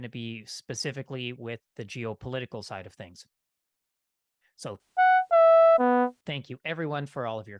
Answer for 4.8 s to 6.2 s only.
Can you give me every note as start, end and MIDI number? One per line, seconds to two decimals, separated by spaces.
4.98 5.19 78
5.33 5.77 76
5.79 6.05 59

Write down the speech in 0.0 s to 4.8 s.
to be specifically with the geopolitical side of things. So